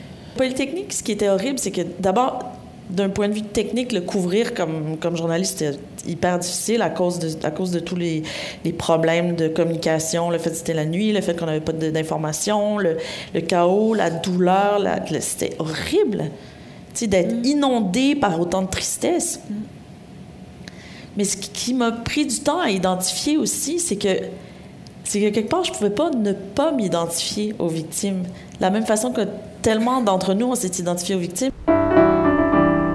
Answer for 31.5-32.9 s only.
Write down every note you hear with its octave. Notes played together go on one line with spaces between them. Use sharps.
G2 E4
F#4
E3 G3 E4
F#2 D4
E4
E3 G3 D4